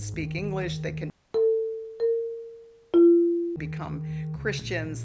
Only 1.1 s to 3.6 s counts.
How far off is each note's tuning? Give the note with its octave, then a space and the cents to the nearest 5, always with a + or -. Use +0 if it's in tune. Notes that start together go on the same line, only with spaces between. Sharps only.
A4 +25
A#4 -25
F4 -35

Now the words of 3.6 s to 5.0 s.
become Christians,